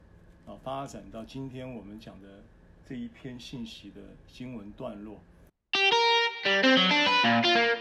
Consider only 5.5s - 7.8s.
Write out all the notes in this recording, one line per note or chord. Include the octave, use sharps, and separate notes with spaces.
G4
A#4
G3
C4
F#3
D4
B4
A#2
F4
A#3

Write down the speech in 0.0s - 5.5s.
啊，发展到今天我们讲的这一篇信息的经文段落。